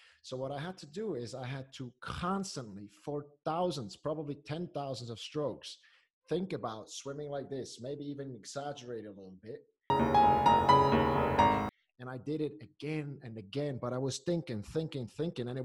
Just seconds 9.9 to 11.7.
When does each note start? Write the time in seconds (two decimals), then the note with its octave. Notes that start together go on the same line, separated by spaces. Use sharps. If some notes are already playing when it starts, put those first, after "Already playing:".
Already playing: F1 C#3 A#5
9.99 D#2
10.14 G#5
10.22 F1
10.46 F1 A#5
10.69 C#3 B5
10.92 D#2
11.15 F1
11.38 G#1 A#5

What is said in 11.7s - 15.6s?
And I did it again and again, but I was thinking, thinking, thinking, and it